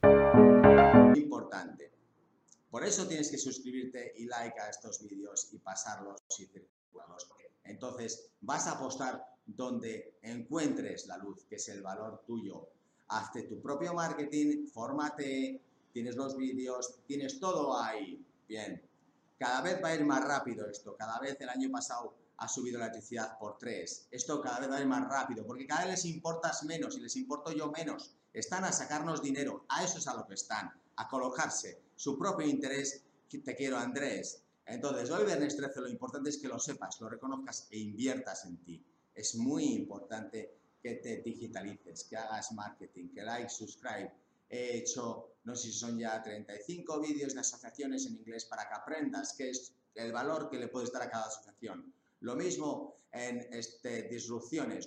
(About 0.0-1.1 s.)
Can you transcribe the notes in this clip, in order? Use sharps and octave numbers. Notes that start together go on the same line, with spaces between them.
C#2 D5
B2 G#3
C#2 D5
F5
B2 G#3 D5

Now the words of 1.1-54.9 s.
importante. Por eso tienes que suscribirte y like a estos vídeos y pasarlos y circularlos. Entonces vas a apostar donde encuentres la luz, que es el valor tuyo. Hazte tu propio marketing, fórmate, tienes los vídeos, tienes todo ahí. Bien, cada vez va a ir más rápido esto, cada vez el año pasado ha subido la electricidad por tres. Esto cada vez va a ir más rápido, porque cada vez les importas menos y les importo yo menos. Están a sacarnos dinero, a eso es a lo que están, a colocarse su propio interés. Te quiero, Andrés. Entonces, hoy viernes 13 lo importante es que lo sepas, lo reconozcas e inviertas en ti es muy importante que te digitalices, que hagas marketing, que like, subscribe. He hecho, no sé si son ya 35 vídeos de asociaciones en inglés para que aprendas qué es el valor que le puedes dar a cada asociación. Lo mismo en este, disrupciones,